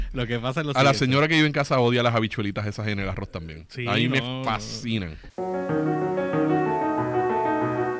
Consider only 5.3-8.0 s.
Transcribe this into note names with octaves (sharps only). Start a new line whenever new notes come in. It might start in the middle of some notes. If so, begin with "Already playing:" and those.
F#3
C#4
D#3
F#4
F#3
C#4
D#3
F#4
A3
D#4
B2
F#4
A3
D#4
B2
F#4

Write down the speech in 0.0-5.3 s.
Lo que pasa es lo A la señora que vive en casa odia las habichuelitas esas en el arroz también. Sí, a mí me fascinan.